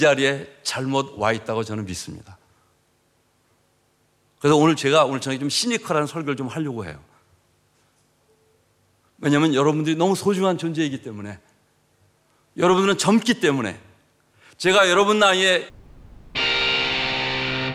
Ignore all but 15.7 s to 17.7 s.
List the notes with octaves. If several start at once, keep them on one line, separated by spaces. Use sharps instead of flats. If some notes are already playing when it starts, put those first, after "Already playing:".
C3 A#4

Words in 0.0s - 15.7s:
자리에 잘못 와 있다고 저는 믿습니다. 그래서 오늘 제가 오늘 저녁에 좀 시니컬한 설교를 좀 하려고 해요. 왜냐하면 여러분들이 너무 소중한 존재이기 때문에 여러분들은 젊기 때문에 제가 여러분 나이에